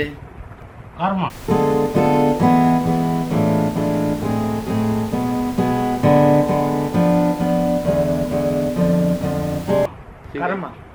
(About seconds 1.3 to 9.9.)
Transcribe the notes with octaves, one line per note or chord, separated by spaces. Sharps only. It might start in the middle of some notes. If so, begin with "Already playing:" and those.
D3 G#3 B3 F4 A4
D3 G#3 B3 F4 A4
E3 G#3 B3
E3 G#3 B3
A2 E3 G#3 D4 F4
A2 E3 G#3 D4 F4
A2 G#3 C4 G#4
A2 G#3 C4 G#4
B2 G#3 B3
B2 G#3 B3
D3 G#3 B3
D3 G#3 B3
F3 B3 D4
F3 B3 D4
E2 D3 G#3
E2 D3 G#3
F2 D3 F3
F2 D3 F3
C3 G#3 D4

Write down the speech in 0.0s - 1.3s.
કર્મ.